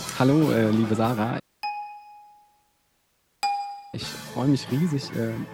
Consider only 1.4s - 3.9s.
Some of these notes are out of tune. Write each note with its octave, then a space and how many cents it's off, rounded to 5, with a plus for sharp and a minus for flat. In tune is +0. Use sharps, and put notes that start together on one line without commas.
G#5 +0
G#5 -45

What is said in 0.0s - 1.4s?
hallo, äh, liebe Sarah.